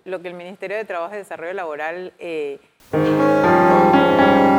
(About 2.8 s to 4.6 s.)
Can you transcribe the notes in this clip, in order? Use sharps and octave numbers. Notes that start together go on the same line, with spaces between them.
G#2 D#3
C#4
F3 G3
G#2
G#2 C#4
G3 C#4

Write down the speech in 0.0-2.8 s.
lo que el Ministerio de Trabajo y Desarrollo Laboral eh,